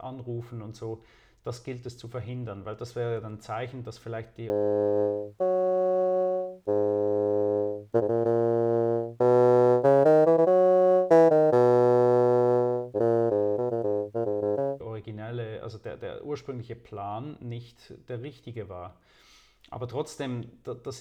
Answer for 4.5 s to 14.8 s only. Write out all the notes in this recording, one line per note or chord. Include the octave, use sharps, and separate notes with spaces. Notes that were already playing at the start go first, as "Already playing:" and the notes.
Already playing: G#2
F#3
G#2
A#2
G#2
A#2
A#2
B2
C#3
D#3
E3
E3
F#3
E3
D#3
B2
G#2
A#2
G#2
B2
A#2
G#2
A#2
G#2
G#2
C#3